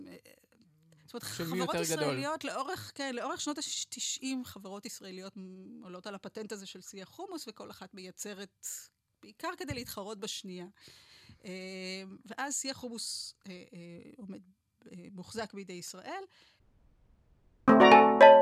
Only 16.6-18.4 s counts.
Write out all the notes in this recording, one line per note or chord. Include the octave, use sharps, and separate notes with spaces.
A3 C4
F#4 D5 A#5
A4 G#5
C#5 D#5 A5 B5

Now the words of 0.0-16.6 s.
זאת אומרת, חברות ישראליות גדול. לאורך, כן, לאורך שנות ה-90, חברות ישראליות עולות על הפטנט הזה של שיא החומוס, וכל אחת מייצרת, בעיקר כדי להתחרות בשנייה. אה, ואז שיא החומוס אה, אה, עומד, מוחזק בידי ישראל,